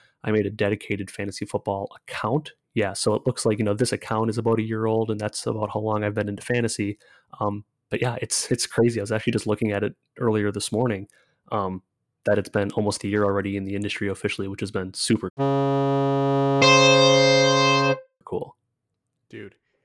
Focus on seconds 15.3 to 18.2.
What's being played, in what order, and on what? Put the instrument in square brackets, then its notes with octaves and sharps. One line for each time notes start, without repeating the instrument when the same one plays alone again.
[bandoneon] C#3
[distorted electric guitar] C5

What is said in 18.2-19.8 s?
cool. Dude,